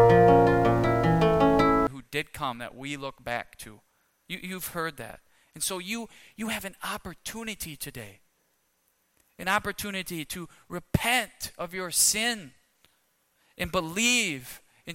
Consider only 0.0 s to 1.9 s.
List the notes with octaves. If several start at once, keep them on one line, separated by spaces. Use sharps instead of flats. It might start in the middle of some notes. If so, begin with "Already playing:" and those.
Already playing: A#2 F4 A#4
F3
C#4
F4
A#2
E4
E3
A3
C#4
E4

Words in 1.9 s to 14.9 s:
who did come that we look back to. You, you've heard that. And so you, you have an opportunity today an opportunity to repent of your sin and believe in